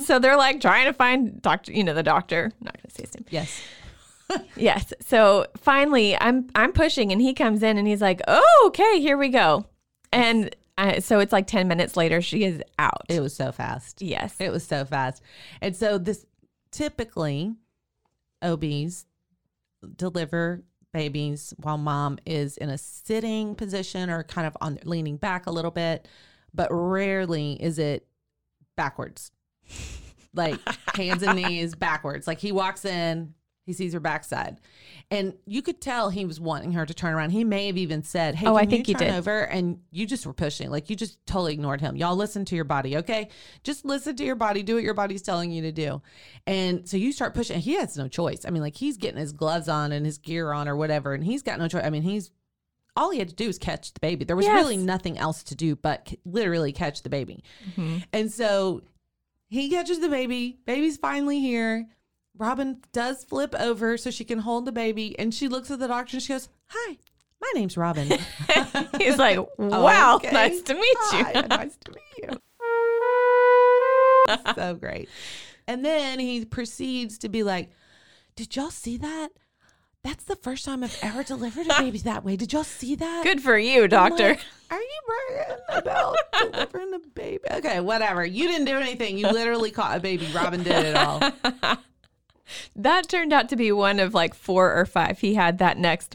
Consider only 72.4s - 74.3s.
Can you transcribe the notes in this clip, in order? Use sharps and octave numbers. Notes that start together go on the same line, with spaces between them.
A#4
B4
C5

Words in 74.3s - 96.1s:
It so great. And then he proceeds to be like, "Did y'all see that? That's the first time I've ever delivered a baby that way. Did y'all see that? Good for you, doctor. like, Are you bragging about delivering a baby? Okay, whatever. You didn't do anything. You literally caught a baby. Robin did it all. That turned out to be one of like four or five he had that next